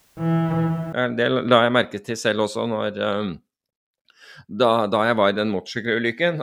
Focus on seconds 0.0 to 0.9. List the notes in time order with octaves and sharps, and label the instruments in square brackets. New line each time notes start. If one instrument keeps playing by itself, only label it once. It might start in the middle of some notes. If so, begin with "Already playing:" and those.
[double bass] E3